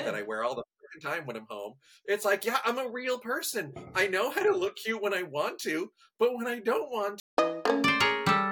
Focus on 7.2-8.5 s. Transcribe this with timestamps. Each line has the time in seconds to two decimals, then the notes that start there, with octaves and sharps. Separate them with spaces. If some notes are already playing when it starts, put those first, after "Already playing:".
7.38 E3 D#5
7.65 A3 A#3 C#4
7.84 C5 D5
8.00 G#4 A#4 C#5
8.26 G3 A4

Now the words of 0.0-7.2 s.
that I wear all the time when I'm home. It's like, yeah, I'm a real person. I know how to look cute when I want to, but when I don't want